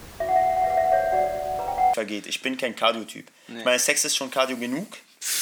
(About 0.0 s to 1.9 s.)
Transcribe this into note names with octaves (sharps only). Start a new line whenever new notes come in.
F#4 E5
F#5
E5
F#5
E5
F#5
E5
B4 F#5
E5
F#5
C#5 E5
F#4 D5 F#5
B4 A#5
G5
F#5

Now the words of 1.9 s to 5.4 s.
vergeht. Ich bin kein Cardio-Typ. Nee. Mein Sex ist schon Cardio genug.